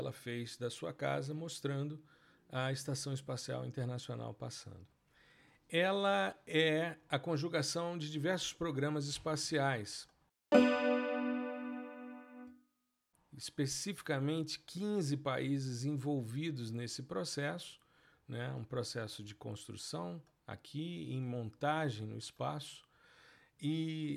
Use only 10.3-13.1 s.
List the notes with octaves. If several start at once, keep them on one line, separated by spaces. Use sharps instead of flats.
B3 D4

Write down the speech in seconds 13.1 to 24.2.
especificamente 15 países envolvidos nesse processo, né? um processo de construção aqui, em montagem no espaço. E